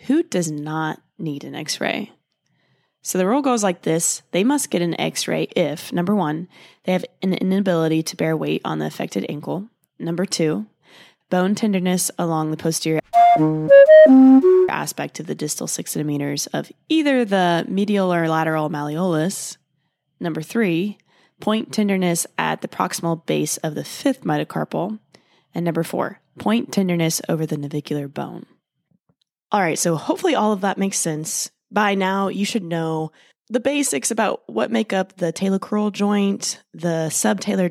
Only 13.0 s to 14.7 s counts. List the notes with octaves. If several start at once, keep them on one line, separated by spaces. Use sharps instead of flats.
F5
D#3
C#5
D#5
C4
F#4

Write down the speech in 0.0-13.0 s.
who does not need an x ray. So the rule goes like this they must get an x ray if, number one, they have an inability to bear weight on the affected ankle, number two, bone tenderness along the posterior